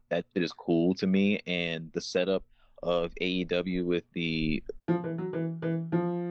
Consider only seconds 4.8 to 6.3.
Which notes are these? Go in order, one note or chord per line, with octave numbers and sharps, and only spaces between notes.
F3
E3
F#3
E3
E3
F3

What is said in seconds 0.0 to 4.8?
that shit is cool to me and the setup of AEW with the